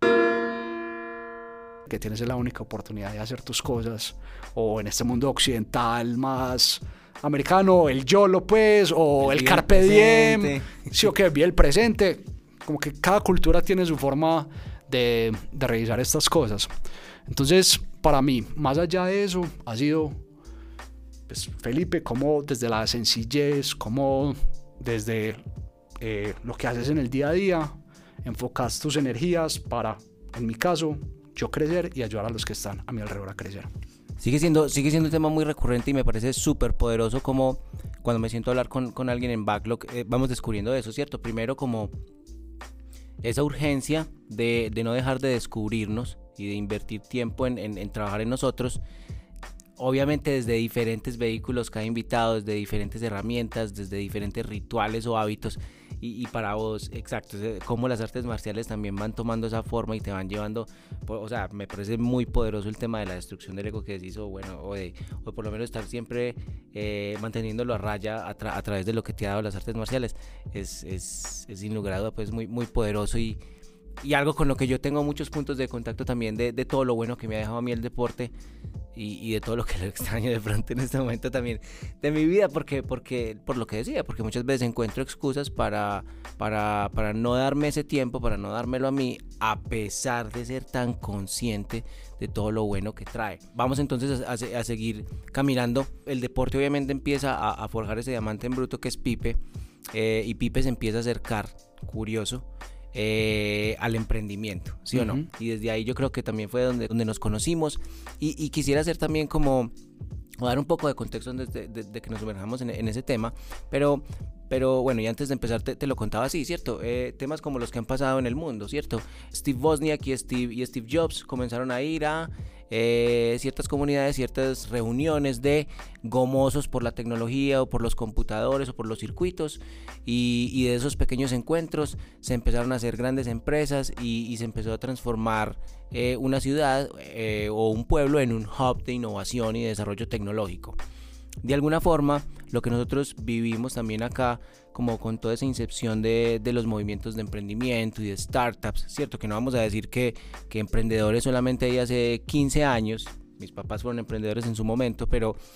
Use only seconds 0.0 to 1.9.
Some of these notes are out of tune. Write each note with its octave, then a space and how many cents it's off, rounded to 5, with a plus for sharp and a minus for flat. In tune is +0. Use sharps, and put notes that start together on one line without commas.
A#3 +0 F4 -45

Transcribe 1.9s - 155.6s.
que tienes es la única oportunidad de hacer tus cosas. O en este mundo occidental más americano, el YOLO, pues, o el, Carpe Diem, sí o que vi el presente. Como que cada cultura tiene su forma de, de revisar estas cosas. Entonces, para mí, más allá de eso, ha sido, pues, Felipe, como desde la sencillez, como desde eh, lo que haces en el día a día, enfocas tus energías para, en mi caso, yo crecer y ayudar a los que están a mi alrededor a crecer. Sigue siendo, sigue siendo un tema muy recurrente y me parece súper poderoso como cuando me siento a hablar con, con alguien en backlog, eh, vamos descubriendo eso, ¿cierto? Primero como esa urgencia de, de, no dejar de descubrirnos y de invertir tiempo en, en, trabajar en nosotros. Obviamente desde diferentes vehículos, cada invitado, desde diferentes herramientas, desde diferentes rituales o hábitos. Y, para vos, exacto, cómo las artes marciales también van tomando esa forma y te van llevando, o sea, me parece muy poderoso el tema de la destrucción del ego que decís, o bueno, o, de, o por lo menos estar siempre eh, manteniéndolo a raya a, través de lo que te ha dado las artes marciales, es, es, es sin lugar a dudas, pues muy, muy poderoso y, y algo con lo que yo tengo muchos puntos de contacto también de, todo lo bueno que me ha dejado a mí el deporte y, de todo lo que lo extraño de pronto en este momento también de mi vida, porque, porque, por lo que decía, porque muchas veces encuentro excusas para, para, para no darme ese tiempo, para no dármelo a mí, a pesar de ser tan consciente de todo lo bueno que trae. Vamos entonces a, a, seguir caminando. El deporte obviamente empieza a, a, forjar ese diamante en bruto que es Pipe, eh, y Pipe se empieza a acercar, curioso, eh, al emprendimiento, ¿sí o no? Y desde ahí yo creo que también fue donde, donde nos conocimos y, quisiera hacer también como dar un poco de contexto antes de, que nos sumerjamos en, en, ese tema, pero pero bueno, y antes de empezar te, lo contaba así, ¿cierto? Eh, temas como los que han pasado en el mundo, ¿cierto? Steve Wozniak y Steve, y Steve Jobs comenzaron a ir a eh, ciertas comunidades, ciertas reuniones de gomosos por la tecnología o por los computadores o por los circuitos. Y, de esos pequeños encuentros se empezaron a hacer grandes empresas y, se empezó a transformar eh, una ciudad o un pueblo en un hub de innovación y desarrollo tecnológico de alguna forma lo que nosotros vivimos también acá, como con toda esa incepción de, los movimientos de emprendimiento y de startups, ¿cierto? Que no vamos a decir que, que emprendedores solamente hay hace 15 años, mis papás fueron emprendedores en su momento, pero,